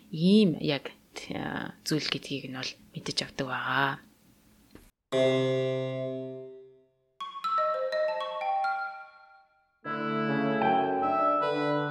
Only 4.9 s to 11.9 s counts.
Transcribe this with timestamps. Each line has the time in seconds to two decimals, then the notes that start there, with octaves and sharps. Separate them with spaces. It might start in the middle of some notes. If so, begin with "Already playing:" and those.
5.13 C3
7.21 C#6
7.44 E6
7.58 D#5
7.74 C5
7.92 D#5
8.08 A5
8.21 C#6
8.41 G5
8.64 F6
9.85 D3 A3 E4
10.28 C#3
10.61 F#2 G5
11.03 D4 E5
11.42 D3 B4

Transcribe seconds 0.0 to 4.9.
ийм яг зүйл гэдгийг нь бол мэдэж авдаг байгаа.